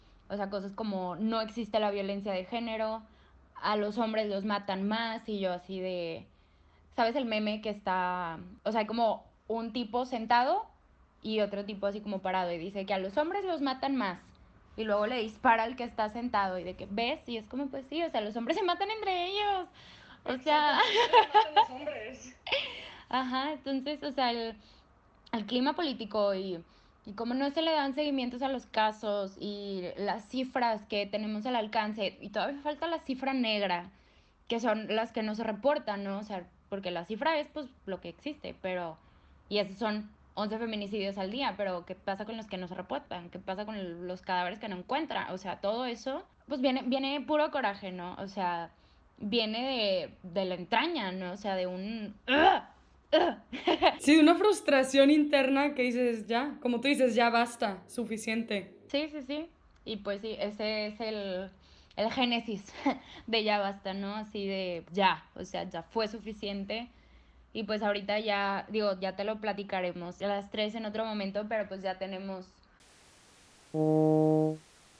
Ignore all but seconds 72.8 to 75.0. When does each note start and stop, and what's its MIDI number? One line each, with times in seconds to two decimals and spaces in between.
73.75 74.50 51